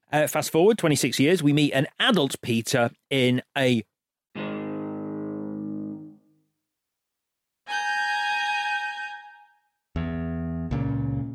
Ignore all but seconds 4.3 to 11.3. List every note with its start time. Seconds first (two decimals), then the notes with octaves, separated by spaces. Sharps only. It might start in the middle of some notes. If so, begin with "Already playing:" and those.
4.35 G#2 D#3 G#3
7.68 G#5 A#5 G6
9.96 E2
10.71 C#2 A#2 C#3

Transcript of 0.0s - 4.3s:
Uh, fast forward 26 years, we meet an adult Peter in a